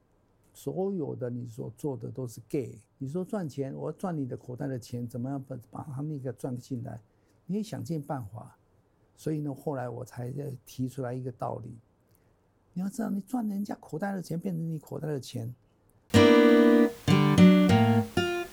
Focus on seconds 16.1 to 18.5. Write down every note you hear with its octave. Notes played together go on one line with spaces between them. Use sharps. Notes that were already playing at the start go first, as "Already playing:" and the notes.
A#3 B3 D4 E4
D3 G3
F#3 D4
A2 A#3
F4